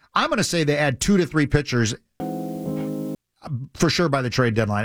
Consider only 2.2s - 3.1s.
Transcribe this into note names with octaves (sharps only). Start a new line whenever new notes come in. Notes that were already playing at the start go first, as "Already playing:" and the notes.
Already playing: E3 G#3 C4 D#4 F#5
D#3 G#3 C4 D#4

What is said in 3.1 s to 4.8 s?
uh, for sure by the trade deadline.